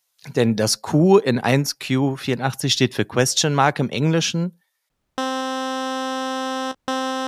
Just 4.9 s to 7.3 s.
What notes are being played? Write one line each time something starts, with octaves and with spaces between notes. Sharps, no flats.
C4
C4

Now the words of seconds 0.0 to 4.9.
Denn das Q in 1Q84 steht für Question Mark im Englischen,